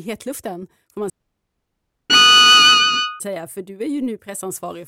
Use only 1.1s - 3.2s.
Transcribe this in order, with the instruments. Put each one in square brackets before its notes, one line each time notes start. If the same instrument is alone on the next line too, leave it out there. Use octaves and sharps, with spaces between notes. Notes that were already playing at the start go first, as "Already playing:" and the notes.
[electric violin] D#6 F#6